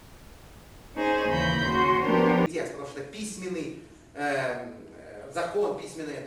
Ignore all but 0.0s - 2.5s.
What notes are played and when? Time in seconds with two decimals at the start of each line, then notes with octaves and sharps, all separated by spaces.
0.94 C#4 D#4 G#4 C5
1.27 D#2 C#3 E3 B5 G6 A#6
1.64 C#4 F#4 C6
2.00 F3 B3 D4 G4 A#4 C5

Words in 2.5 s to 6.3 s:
текст, потому что письменный э, закон, письменная